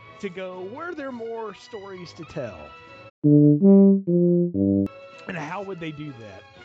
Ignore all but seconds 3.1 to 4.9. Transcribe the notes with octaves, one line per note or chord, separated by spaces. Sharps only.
D3
G3
F3
G2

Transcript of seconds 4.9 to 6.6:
And how would they do that?